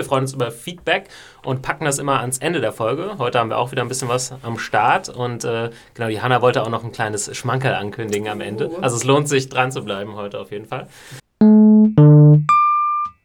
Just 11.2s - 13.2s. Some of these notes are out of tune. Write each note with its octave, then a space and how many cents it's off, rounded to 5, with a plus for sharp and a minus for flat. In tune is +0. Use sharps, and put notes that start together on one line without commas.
A3 -45
D3 +25
D6 +25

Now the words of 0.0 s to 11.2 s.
Wir freuen uns über Feedback und packen das immer ans Ende der Folge. Heute haben wir auch wieder ein bisschen was am Start. Und äh, genau, die Hanna wollte auch noch ein kleines Schmankerl ankündigen am Ende. Oh. Also es lohnt sich dran zu bleiben heute auf jeden Fall.